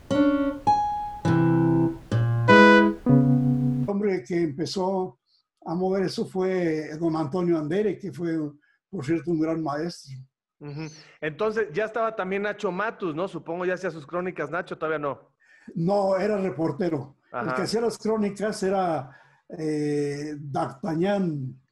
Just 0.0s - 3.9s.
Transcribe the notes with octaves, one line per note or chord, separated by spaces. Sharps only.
C#4 D4
G#5
C3 E3
A#2
G#3 E4 B4
C#3 B3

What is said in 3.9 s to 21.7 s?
hombre que empezó a mover eso fue don Antonio Andere, que fue, por cierto, un gran maestro. Entonces, ya estaba también Nacho Matus, ¿no? Supongo ya hacía sus crónicas, Nacho, todavía no. No, era reportero. El que hacía las crónicas era eh, D'Artagnan.